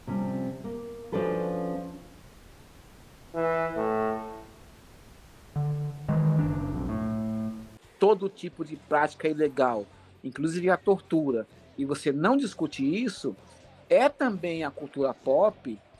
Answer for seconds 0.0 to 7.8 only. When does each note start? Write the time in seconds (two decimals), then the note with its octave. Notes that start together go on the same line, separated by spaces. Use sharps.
0.07 C3 F3 G3 C4 C#4
0.64 A#3
1.12 F3 C#4 D4 F#4 A4 B4
3.35 E3
3.77 A2
5.56 D3
6.09 D#3 E3 G#3
6.39 F#1 D4
6.73 B1 F2
6.89 A2